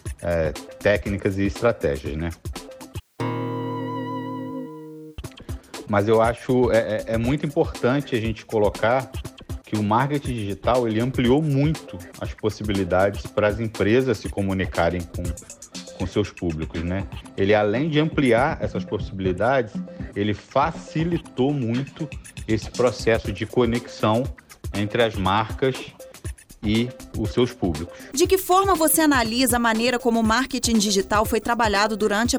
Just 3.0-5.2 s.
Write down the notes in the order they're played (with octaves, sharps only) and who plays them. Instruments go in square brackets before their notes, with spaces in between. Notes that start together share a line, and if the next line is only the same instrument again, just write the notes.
[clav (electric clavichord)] A#2 [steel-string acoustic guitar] D#3 [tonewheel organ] C4 [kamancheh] B5